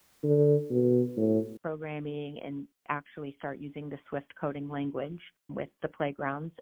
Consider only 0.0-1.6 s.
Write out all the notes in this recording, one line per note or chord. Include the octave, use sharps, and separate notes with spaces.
D3
B2
A2